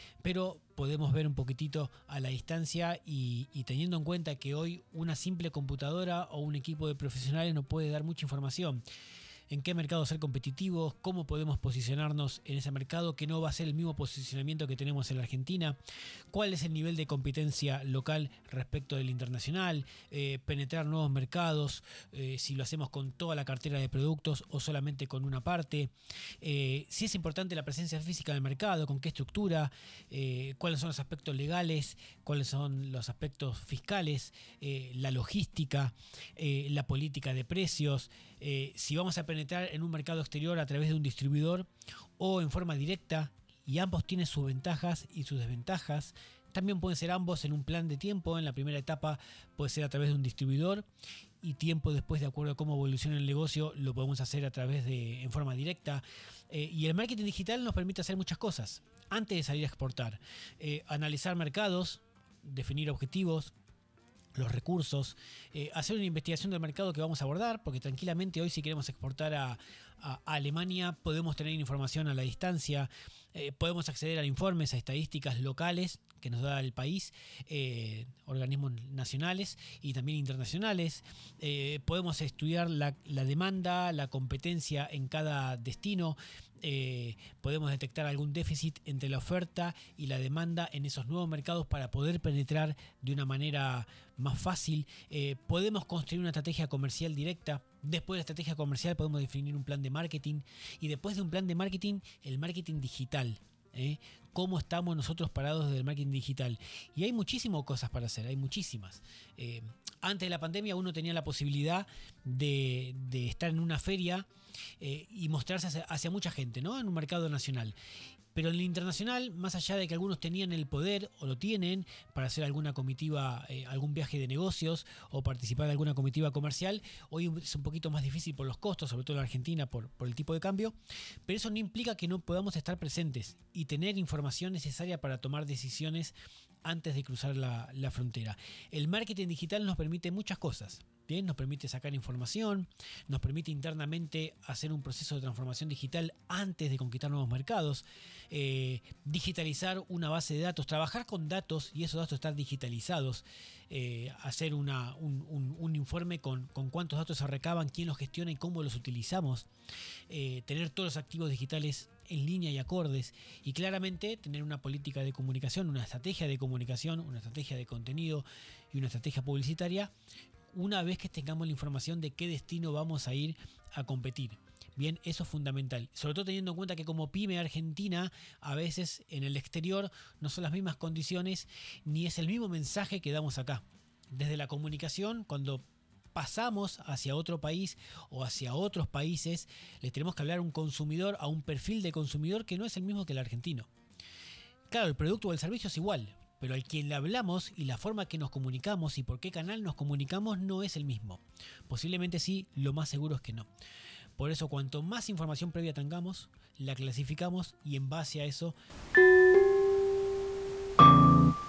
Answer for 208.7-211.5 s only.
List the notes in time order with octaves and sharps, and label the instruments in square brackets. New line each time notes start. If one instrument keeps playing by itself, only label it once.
[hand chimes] F#4 A6
G4
[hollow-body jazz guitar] E2 C#3 [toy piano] D6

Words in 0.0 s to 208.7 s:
pero podemos ver un poquitito a la distancia y, teniendo en cuenta que hoy una simple computadora o un equipo de profesionales no puede dar mucha información en qué mercado ser competitivos, cómo podemos posicionarnos en ese mercado que no va a ser el mismo posicionamiento que tenemos en la Argentina, cuál es el nivel de competencia local respecto del internacional, eh, penetrar nuevos mercados, eh, si lo hacemos con toda la cartera de productos o solamente con una parte, eh, si es importante la presencia física del mercado, con qué estructura, cuáles son los aspectos legales, cuáles son los aspectos fiscales, la logística, la política de precios, si vamos a penetrar en un mercado exterior a través de un distribuidor o en forma directa y ambos tienen sus ventajas y sus desventajas. También pueden ser ambos en un plan de tiempo. En la primera etapa puede ser a través de un distribuidor y tiempo después, de acuerdo a cómo evoluciona el negocio, lo podemos hacer a través de en forma directa. Eh, y el marketing digital nos permite hacer muchas cosas antes de salir a exportar. Eh, analizar mercados, definir objetivos, los recursos, eh, hacer una investigación del mercado que vamos a abordar, porque tranquilamente hoy si queremos exportar a, Alemania podemos tener información a la distancia, eh, podemos acceder a informes, a estadísticas locales que nos da el país, eh, organismos nacionales y también internacionales. Podemos estudiar la, demanda, la competencia en cada destino. Eh, podemos detectar algún déficit entre la oferta y la demanda en esos nuevos mercados para poder penetrar de una manera más fácil. podemos construir una estrategia comercial directa. Después de la estrategia comercial podemos definir un plan de marketing y después de un plan de marketing, el marketing digital. ¿eh? cómo estamos nosotros parados desde el marketing digital. Y hay muchísimas cosas para hacer, hay muchísimas. Eh, antes de la pandemia uno tenía la posibilidad de, estar en una feria eh, y mostrarse hacia, mucha gente, ¿no? En un mercado nacional. Pero en el internacional, más allá de que algunos tenían el poder o lo tienen para hacer alguna comitiva, eh, algún viaje de negocios o participar de alguna comitiva comercial, hoy es un poquito más difícil por los costos, sobre todo en Argentina por, el tipo de cambio, pero eso no implica que no podamos estar presentes y tener información necesaria para tomar decisiones antes de cruzar la frontera. El marketing digital nos permite muchas cosas Bien, nos permite sacar información, nos permite internamente hacer un proceso de transformación digital antes de conquistar nuevos mercados, eh, digitalizar una base de datos, trabajar con datos y esos datos estar digitalizados, eh, hacer un, informe con, cuántos datos se recaban, quién los gestiona y cómo los utilizamos, eh, tener todos los activos digitales en línea y acordes y claramente tener una política de comunicación, una estrategia de comunicación, una estrategia de contenido y una estrategia publicitaria una vez que tengamos la información de qué destino vamos a ir a competir. Bien, eso es fundamental. Sobre todo teniendo en cuenta que como pyme argentina, a veces en el exterior no son las mismas condiciones ni es el mismo mensaje que damos acá. Desde la comunicación, cuando pasamos hacia otro país o hacia otros países, les tenemos que hablar a un consumidor, a un perfil de consumidor que no es el mismo que el argentino. Claro, el producto o el servicio es igual, pero al quien le hablamos y la forma que nos comunicamos y por qué canal nos comunicamos no es el mismo. Posiblemente sí, lo más seguro es que no. Por eso cuanto más información previa tengamos, la clasificamos y en base a eso